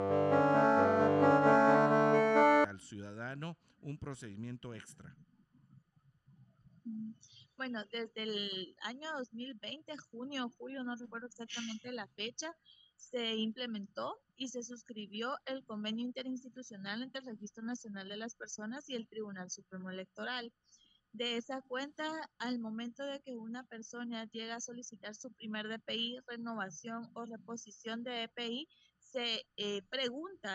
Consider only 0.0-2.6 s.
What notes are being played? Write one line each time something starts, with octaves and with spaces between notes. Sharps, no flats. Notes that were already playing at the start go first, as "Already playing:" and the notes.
Already playing: G2
D3
C#4
A3
G2
D3
C#4
A3
D3
A3
A4
D4